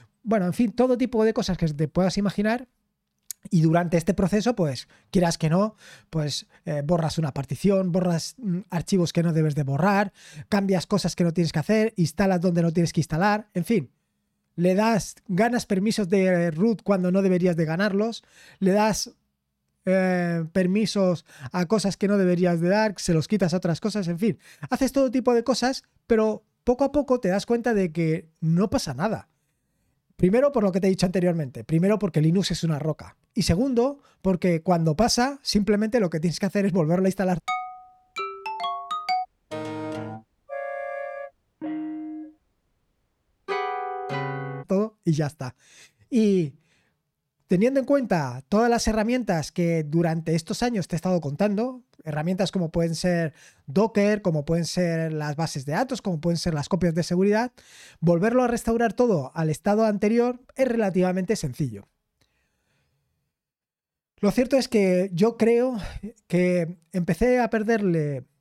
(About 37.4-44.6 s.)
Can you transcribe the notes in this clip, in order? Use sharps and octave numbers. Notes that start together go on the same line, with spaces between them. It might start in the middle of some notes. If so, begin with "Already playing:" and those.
F#5 D#6 C#7
G4 E6 D7
A5
F5 C#6
D#6
F#5
A2 D#3 D#4
A2
E2 A2
C#5 D5 F5 D6
D#4 C#5 F5
G4 G#4 B4 F#5
C#3 C4 B4